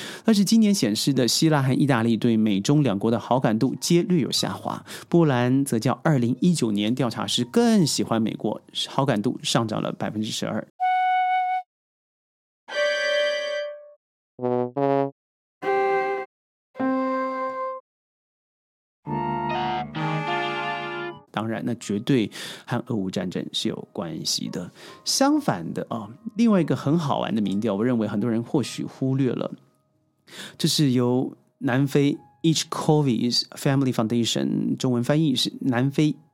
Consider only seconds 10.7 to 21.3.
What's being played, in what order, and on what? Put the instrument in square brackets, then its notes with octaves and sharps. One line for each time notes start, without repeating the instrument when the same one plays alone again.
[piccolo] F#5
[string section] C#5 D5 G6 B6
[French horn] B2
C#3
[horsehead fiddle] G4 C5
[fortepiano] C4 [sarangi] C5
[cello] D2 [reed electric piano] D3 G#3 A#3 [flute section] F4 A5 A#5
[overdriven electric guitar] D#5 F#5
[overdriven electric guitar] D#3 [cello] D4 G#4 [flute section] A5
[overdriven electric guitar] F4
[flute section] B5